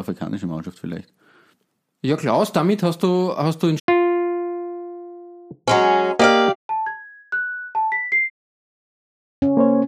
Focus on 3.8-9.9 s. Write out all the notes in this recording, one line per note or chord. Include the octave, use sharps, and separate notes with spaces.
F4
F#3 G#3 C#4
A#3 G4 D5 D#5 F5
A5
G#6
F#6
A5
B6
C7
C#4
A#3 C5 C#5